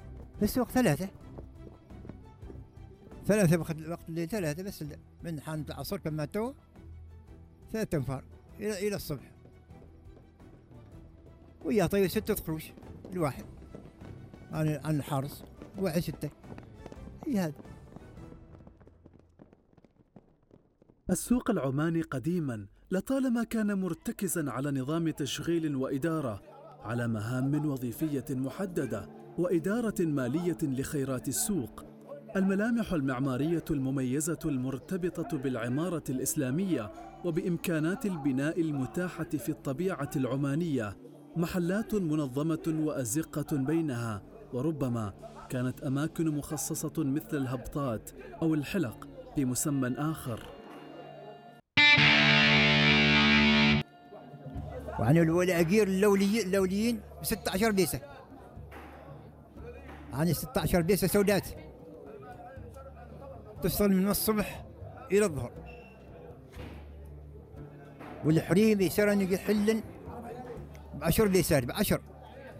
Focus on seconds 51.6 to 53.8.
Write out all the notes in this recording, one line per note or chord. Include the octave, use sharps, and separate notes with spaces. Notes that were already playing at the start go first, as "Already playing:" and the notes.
D4
D2 D3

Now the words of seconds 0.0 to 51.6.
في السوق ثلاثة. ثلاثة وقت وقت الليل ثلاثة بس من حانة العصر كما تو ثلاثة أنفار. إلى إلى الصبح. ويا طيب ستة قروش الواحد. عن عن الحارس واحد ستة. هي هذا السوق العماني قديما لطالما كان مرتكزا على نظام تشغيل وإدارة على مهام وظيفية محددة وإدارة مالية لخيرات السوق. الملامح المعمارية المميزة المرتبطة بالعمارة الإسلامية وبإمكانات البناء المتاحة في الطبيعة العمانية محلات منظمة وأزقة بينها وربما كانت أماكن مخصصة مثل الهبطات أو الحلق بمسمى آخر.